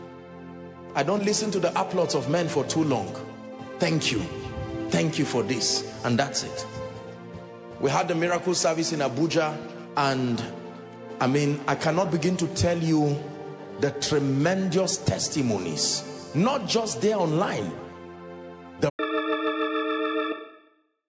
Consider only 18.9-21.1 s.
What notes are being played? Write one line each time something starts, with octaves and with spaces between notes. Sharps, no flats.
D#4 A4 D#5 D6 E6 A6